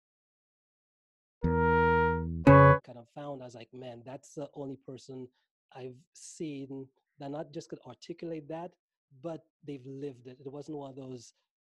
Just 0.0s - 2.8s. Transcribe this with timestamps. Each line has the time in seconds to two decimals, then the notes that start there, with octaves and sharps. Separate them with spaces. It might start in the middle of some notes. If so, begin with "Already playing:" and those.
1.44 E2 A#4
2.47 F2 C#3 C#4 B4 C#5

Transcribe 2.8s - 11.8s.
kind of found I was like, man, that's the only person I've seen that not just could articulate that, but they've lived it. It wasn't one of those